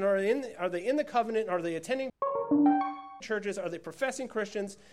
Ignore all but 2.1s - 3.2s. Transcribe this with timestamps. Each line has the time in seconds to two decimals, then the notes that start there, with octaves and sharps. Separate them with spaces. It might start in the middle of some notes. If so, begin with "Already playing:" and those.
2.22 C#5
2.35 A#4
2.51 D4
2.66 G5
2.81 C#6